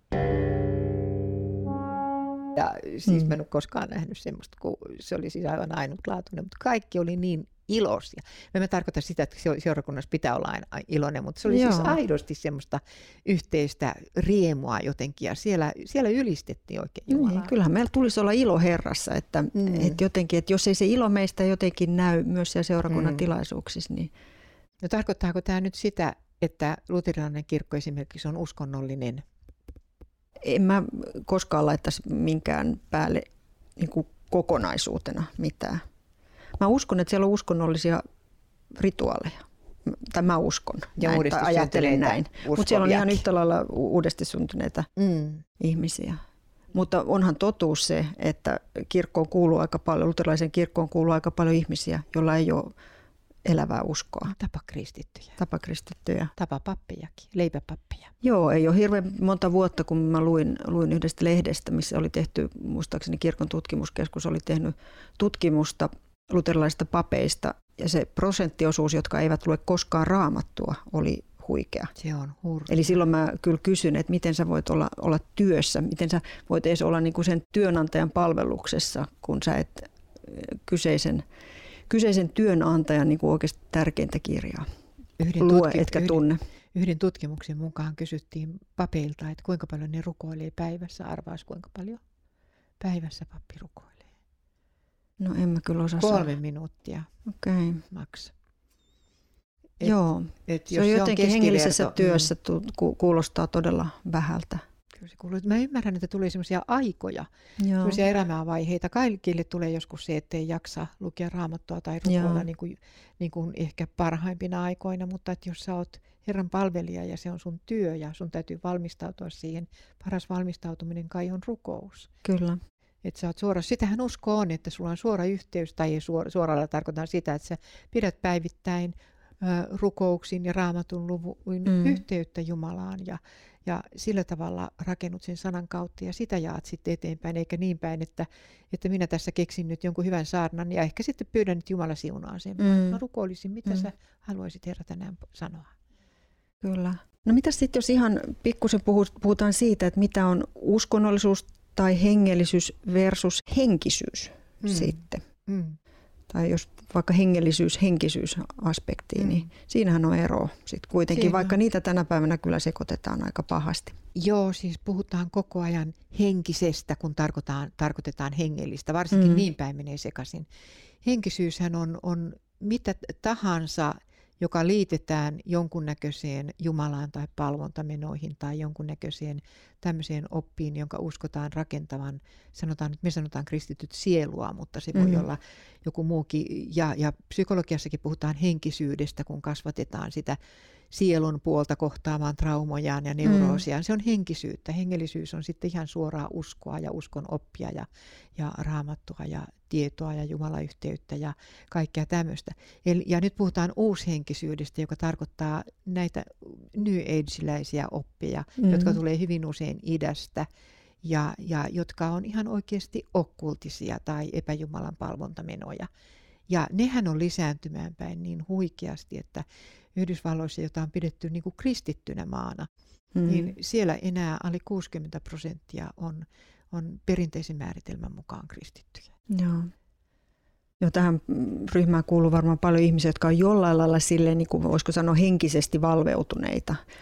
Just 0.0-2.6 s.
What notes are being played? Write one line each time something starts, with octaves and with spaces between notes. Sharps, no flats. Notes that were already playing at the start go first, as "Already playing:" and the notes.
C#2 G2
C#4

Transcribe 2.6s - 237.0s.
Ja siis hmm. mä en ole koskaan nähnyt semmoista, kun se oli siis aivan ainutlaatuinen, mutta kaikki oli niin iloisia. Mä en tarkoita sitä, että seurakunnassa pitää olla aina iloinen, mutta se oli siis Joo. siis aidosti semmoista yhteistä riemua jotenkin ja siellä, siellä ylistettiin oikein niin, Jumalaa. Niin, kyllähän meillä tulisi olla ilo Herrassa, että, mm. että jotenkin, että jos ei se ilo meistä jotenkin näy myös siellä seurakunnan mm. tilaisuuksissa, niin... No tarkoittaako tämä nyt sitä, että luterilainen kirkko esimerkiksi on uskonnollinen? En mä koskaan laittaisi minkään päälle niin kuin kokonaisuutena mitään. Mä uskon, että siellä on uskonnollisia rituaaleja. Tai mä uskon ja näin, tai ajattelen näin. Mutta siellä on ihan yhtä lailla uudesti syntyneitä mm. ihmisiä. Mutta onhan totuus se, että kirkkoon kuuluu aika paljon, luterilaisen kirkkoon kuuluu aika paljon ihmisiä, joilla ei ole elävää uskoa. Tapakristittyjä. Tapakristittyjä. Tapapappijakin, leipäpappeja. Joo, ei ole hirveän monta vuotta, kun mä luin, luin yhdestä lehdestä, missä oli tehty, muistaakseni kirkon tutkimuskeskus oli tehnyt tutkimusta luterilaisista papeista ja se prosenttiosuus, jotka eivät lue koskaan raamattua, oli huikea. Se on hurja. Eli silloin mä kyllä kysyn, että miten sä voit olla, olla työssä, miten sä voit edes olla niin kuin sen työnantajan palveluksessa, kun sä et kyseisen, kyseisen työnantajan niin kuin oikeasti tärkeintä kirjaa yhden lue, tutki- etkä tunne. Yhden, yhden tutkimuksen mukaan kysyttiin papeilta, että kuinka paljon ne rukoilee päivässä, arvaas kuinka paljon päivässä pappi rukoilee. No en mä kyllä osaa Kolme sanoa. minuuttia okay. maks. Et, Joo, et se on jotenkin hengellisessä mm. työssä mm. kuulostaa todella vähältä. Kyllä se kuuluu. Mä ymmärrän, että tulee sellaisia aikoja, sellaisia elämänvaiheita. Kaikille tulee joskus se, että ei jaksa lukea raamattua tai rukoilla niin kuin, niin kuin ehkä parhaimpina aikoina, mutta että jos sä oot Herran palvelija ja se on sun työ ja sun täytyy valmistautua siihen, paras valmistautuminen kai on rukous. Kyllä. Että sä oot suora. Sitähän usko on, että sulla on suora yhteys, tai ei suora, suoralla tarkoitan sitä, että sä pidät päivittäin ö, rukouksin ja raamatun luvuin mm. yhteyttä Jumalaan ja, ja sillä tavalla rakennut sen sanan kautta ja sitä jaat sitten eteenpäin, eikä niin päin, että, että minä tässä keksin nyt jonkun hyvän saarnan ja ehkä sitten pyydän, että Jumala siunaa sen. Mm. Mä rukoilisin, mitä mm. sä haluaisit Herra tänään sanoa. Kyllä. No mitä sitten, jos ihan pikkusen puhutaan siitä, että mitä on uskonnollisuus tai hengellisyys versus henkisyys mm. sitten? Mm. Tai jos vaikka hengellisyys, henkisyys aspektiin, niin mm. niin siinähän on ero sitten kuitenkin, Siinä. vaikka niitä tänä päivänä kyllä sekoitetaan aika pahasti. Joo, siis puhutaan koko ajan henkisestä, kun tarkoitetaan, tarkoitetaan hengellistä, varsinkin mm. niin päin menee sekaisin. Henkisyyshän on, on mitä tahansa joka liitetään jonkunnäköiseen Jumalaan tai palvontamenoihin tai jonkunnäköiseen tämmöiseen oppiin, jonka uskotaan rakentavan, sanotaan nyt, me sanotaan kristityt sielua, mutta se voi mm-hmm. olla joku muukin, ja, ja psykologiassakin puhutaan henkisyydestä, kun kasvatetaan sitä sielun puolta kohtaamaan traumojaan ja neuroosiaan. Mm. Se on henkisyyttä. Hengellisyys on sitten ihan suoraa uskoa ja uskon oppia ja, ja raamattua ja tietoa ja jumalayhteyttä ja kaikkea tämmöistä. Eli, ja nyt puhutaan uushenkisyydestä, joka tarkoittaa näitä New Age-läisiä oppia, mm. jotka tulee hyvin usein idästä ja, ja jotka on ihan oikeasti okkultisia tai epäjumalan palvontamenoja. Ja nehän on lisääntymään päin niin huikeasti, että Yhdysvalloissa, jota on pidetty niin kuin kristittynä maana, mm. niin siellä enää alle 60 prosenttia on, on perinteisen määritelmän mukaan kristittyjä. Joo. Jo tähän ryhmään kuuluu varmaan paljon ihmisiä, jotka on jollain lailla silleen, niin kuin voisiko sanoa henkisesti valveutuneita.